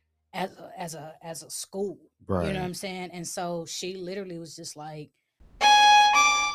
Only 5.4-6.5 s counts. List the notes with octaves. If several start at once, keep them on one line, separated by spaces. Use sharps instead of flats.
G#5
D6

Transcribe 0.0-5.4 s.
as a as a as a school Right. you know what i'm saying and so she literally was just like